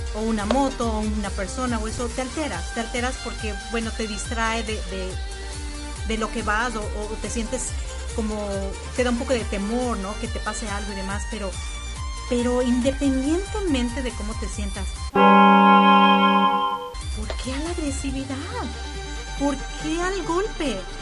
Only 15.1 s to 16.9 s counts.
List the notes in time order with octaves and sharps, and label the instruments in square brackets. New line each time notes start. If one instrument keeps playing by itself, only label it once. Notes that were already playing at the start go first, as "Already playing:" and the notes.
[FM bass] G3 [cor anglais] C#4 [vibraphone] G4 B4 A#5 [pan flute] C6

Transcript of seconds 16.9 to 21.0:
¿por qué a la agresividad? ¿Por qué al golpe?